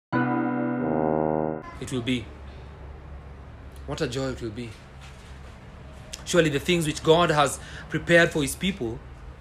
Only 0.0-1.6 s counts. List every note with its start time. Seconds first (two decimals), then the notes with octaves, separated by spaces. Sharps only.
0.12 C2 B3 D4 F#5 B5
0.81 D#2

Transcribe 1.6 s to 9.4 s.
it will be. What a joy it will be. Surely the things which God has prepared for His people